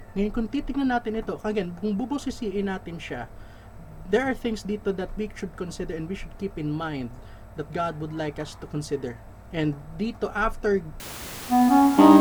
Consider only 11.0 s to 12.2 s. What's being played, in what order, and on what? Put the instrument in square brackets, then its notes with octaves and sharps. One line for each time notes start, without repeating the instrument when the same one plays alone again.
[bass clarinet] B3
C#4
[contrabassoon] G2 [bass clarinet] D#4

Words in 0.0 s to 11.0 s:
Ngayon, kung titignan natin ito, again, kung bubusisiin natin siya, there are things dito that we should consider and we should keep in mind that God would like us to consider. And dito, after